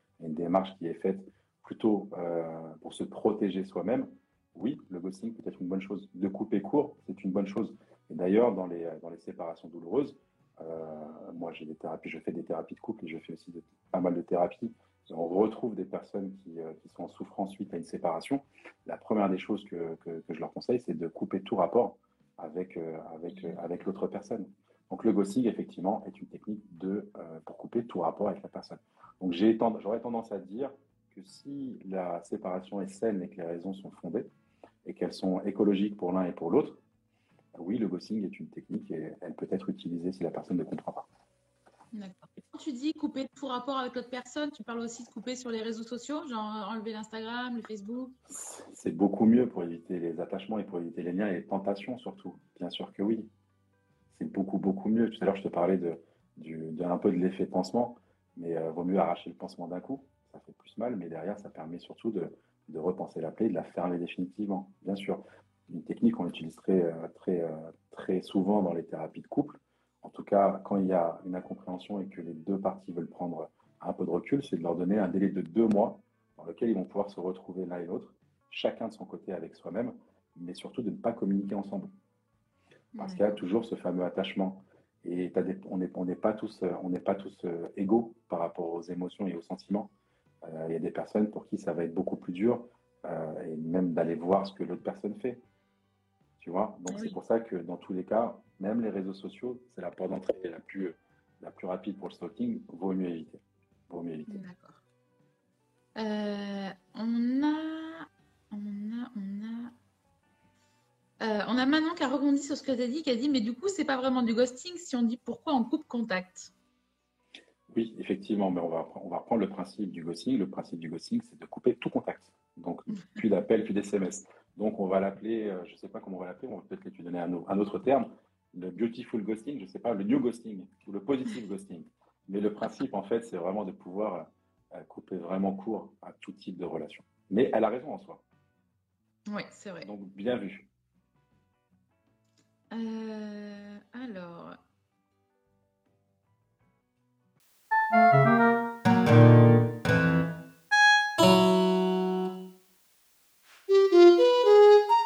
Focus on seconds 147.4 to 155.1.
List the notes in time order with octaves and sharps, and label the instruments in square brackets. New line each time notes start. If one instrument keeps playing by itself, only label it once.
[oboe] A5
[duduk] A3 [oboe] F5
[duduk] C#3 [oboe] E5
[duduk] A#3 [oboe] G4
[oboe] A#4
[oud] F#3 A#3
A#2 D3 D#3
F2 E3
[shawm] G#5
[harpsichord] F#3 E4
[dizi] G4
F4
B4
G#4
A#5